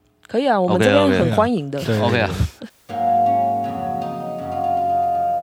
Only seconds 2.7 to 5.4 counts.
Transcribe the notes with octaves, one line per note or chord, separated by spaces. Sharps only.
G#2 F#3 A#3
C#4
F2 C#3 F#3
D#4
D#4
F#2 C#3 F#3 F#4
F4
F4
F4
D#4
F4
F3